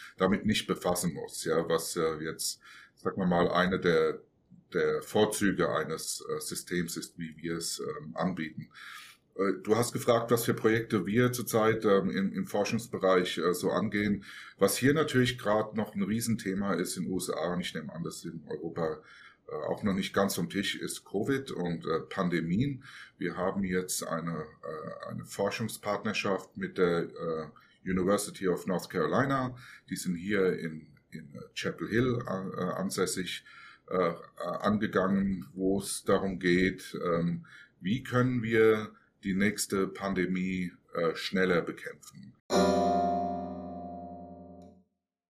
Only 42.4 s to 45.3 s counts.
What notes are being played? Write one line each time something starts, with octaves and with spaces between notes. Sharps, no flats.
F2 F#3 G3 B3 F4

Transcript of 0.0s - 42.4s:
damit nicht befassen muss, ja, was äh, jetzt, sagen wir mal, eine der der Vorzüge eines äh, Systems ist, wie wir es ähm, anbieten. Äh, du hast gefragt, was für Projekte wir zurzeit ähm, im, im, Forschungsbereich äh, so angehen. Was hier natürlich gerade noch ein Riesenthema ist in den USA, und ich nehme an, dass in Europa äh, auch noch nicht ganz vom Tisch ist Covid und äh, Pandemien. Wir haben jetzt eine, äh, eine Forschungspartnerschaft mit der äh, University of North Carolina. Die sind hier in, in Chapel Hill ansässig angegangen, wo es darum geht, ähm, wie können wir die nächste Pandemie äh, schneller bekämpfen.